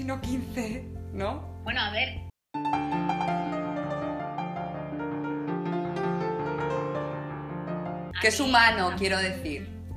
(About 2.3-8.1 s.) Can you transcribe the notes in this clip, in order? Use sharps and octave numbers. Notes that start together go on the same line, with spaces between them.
D3 A5
A5
D2 G5
F3 A5
D3 G5
G5
F3 F5
D3
D#5
D2
D5
D2
D5
D2 D#5
D2 F5
F3 G5
D2 F5
D2 D#5
D3
A#4
D2
A#4
D3
F3 G4
F3
F4
D2
G4
F3
F3 A4
D2
A#4
D2 A#4
C5
D2
D2 D5
D2
D2
F3
F3 D#5
D2 F5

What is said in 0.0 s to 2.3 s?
no 15, ¿no? Bueno, a ver.